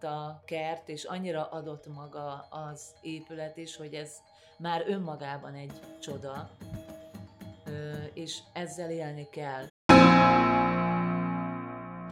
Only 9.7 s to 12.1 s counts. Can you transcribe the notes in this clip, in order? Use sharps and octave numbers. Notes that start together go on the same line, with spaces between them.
A#1 C4 G#5 E6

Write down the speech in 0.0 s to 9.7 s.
a kert, és annyira adott maga az épület is, hogy ez már önmagában egy csoda, és ezzel élni kell,